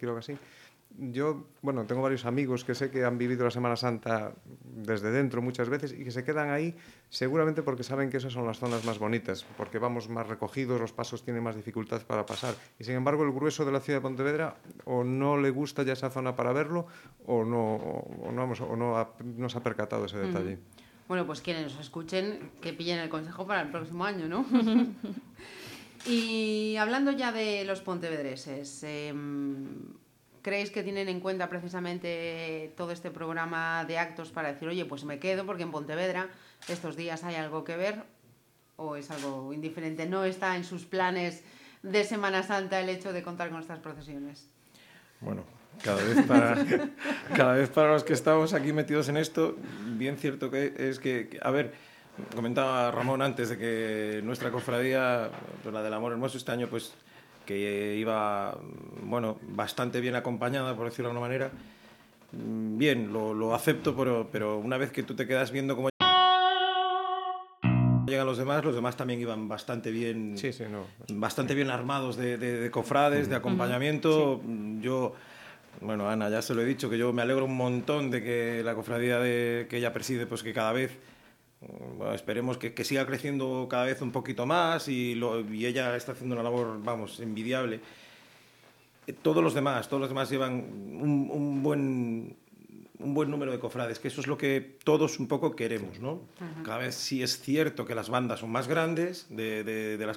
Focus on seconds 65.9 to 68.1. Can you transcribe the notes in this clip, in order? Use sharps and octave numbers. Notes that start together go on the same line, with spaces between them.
F#4
B1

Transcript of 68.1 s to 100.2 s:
llegan los demás, los demás también iban bastante bien Sí, sí, no. bastante bien armados de, de- de cofrades, de acompañamiento. Yo, bueno, Ana, ya se lo he dicho, que yo me alegro un montón de que la cofradía de, que ella preside, pues que cada vez, mm, bueno, esperemos que, que siga creciendo cada vez un poquito más y, lo- y ella está haciendo una labor, vamos, envidiable. Eh, Todos los demás, todos los demás llevan un, un buen un buen número de cofrades, que eso es lo que todos un poco queremos, ¿no? Cada vez sí es cierto que las bandas son más grandes de, de- de las